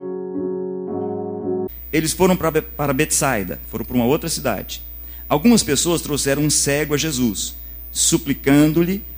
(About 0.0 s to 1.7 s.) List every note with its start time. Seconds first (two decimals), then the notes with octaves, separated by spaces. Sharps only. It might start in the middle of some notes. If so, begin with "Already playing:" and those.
Already playing: C#3 F#3 C#4
0.34 C#3 F#3 C#4
0.87 G#2 F#3 C#4 F#4
1.40 G#2 F#3 C#4 F#4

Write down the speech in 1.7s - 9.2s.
Eles foram para Betsaida, foram para uma outra cidade. Algumas pessoas trouxeram um cego a Jesus, suplicando-lhe